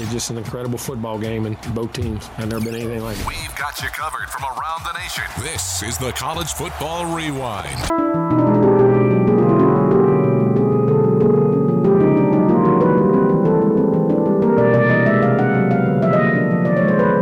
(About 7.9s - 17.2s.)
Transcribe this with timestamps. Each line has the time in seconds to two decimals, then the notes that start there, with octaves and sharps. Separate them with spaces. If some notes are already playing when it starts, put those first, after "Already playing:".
Already playing: E4
7.98 D4
8.14 E3
8.30 B2 D#4
8.39 D4
8.47 G#3
8.54 D4
8.63 C4 G4
8.79 B2 G4
8.94 D4
9.11 F#3
9.27 A#3 G#4
9.38 D3 F4
9.49 E4
9.59 C#4 F#4
9.76 F#3
9.91 A#3 G4
10.08 D3
10.24 B2
10.40 G#3
10.56 C4 G#4
10.72 B2
10.88 D3 A4
11.04 F#3
11.20 A#3 G#4
11.36 D3
11.52 C#4
11.68 F3
11.84 G#3 G4
12.00 C#3 D#4
12.17 D4
12.33 F#3 D#4
12.49 A#3 F4
12.65 D#3 F#4
12.81 E3 B4
12.98 G3
13.14 C4
13.29 E3
13.45 E3 A4
13.62 G#3
13.77 C4
13.94 E3
14.10 D4
14.26 G3
14.42 A#3 A#4
14.58 B2 D5
14.74 C3 D5
14.90 E3 D#5
15.06 G#3 E5
15.22 C3 F5
15.38 D4 F#5
15.55 F#3
15.71 B3 F5
15.86 D3
16.02 F3 E5
16.13 D#5
16.19 A#3
16.35 D4
16.51 F3
16.65 D#3 D5
16.76 C#5
16.83 G#3
16.88 C5
16.99 B3 B4